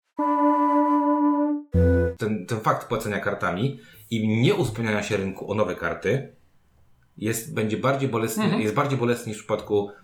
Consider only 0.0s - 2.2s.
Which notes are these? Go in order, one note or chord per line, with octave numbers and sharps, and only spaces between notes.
D4 B5
F2 B4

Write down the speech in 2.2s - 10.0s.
ten, ten fakt płacenia kartami i nie usprawniania się rynku o nowe karty jest, będzie bardziej bolesny, jest bardziej bolesny niż w przypadku